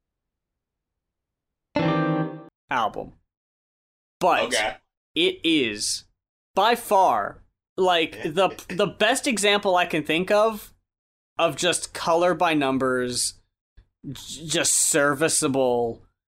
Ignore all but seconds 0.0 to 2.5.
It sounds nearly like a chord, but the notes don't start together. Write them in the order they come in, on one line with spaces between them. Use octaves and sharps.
D4 E3 C4 D#3 G4